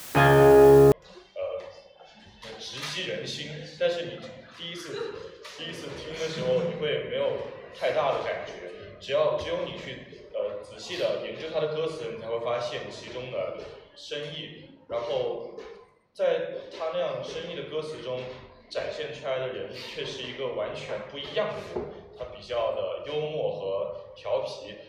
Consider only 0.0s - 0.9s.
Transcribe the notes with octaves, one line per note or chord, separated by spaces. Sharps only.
C#2 G#4 D#5 F5 G#5 A6